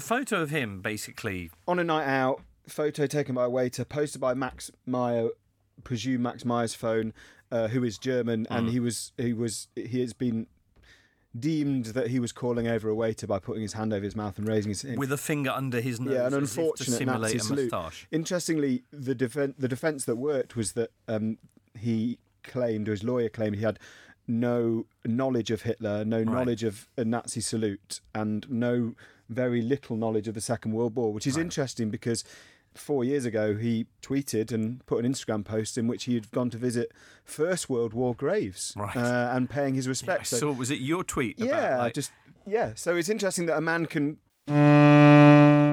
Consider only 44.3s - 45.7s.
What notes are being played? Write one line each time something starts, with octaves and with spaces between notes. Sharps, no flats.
D3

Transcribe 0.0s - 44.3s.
photo of him, basically. on a night out, photo taken by a waiter, posted by Max Meyer, presume Max Meyer's phone, uh, who is German, and Mm. he was he was he has been deemed that he was calling over a waiter by putting his hand over his mouth and raising his With a finger under his nose. yeah, an unfortunate simulate Nazi a salute. moustache. Interestingly, the defen- the defence that worked was that um, he claimed, or his lawyer claimed, he had no knowledge of Hitler, no knowledge of a Nazi salute, and no very little knowledge of the Second World War, which is interesting because. Four years ago, he tweeted and put an Instagram post in which he had gone to visit First World War graves Right. uh, and paying his I respects. So- saw, was it your tweet? yeah, about, like, just yeah. So it's interesting that a man can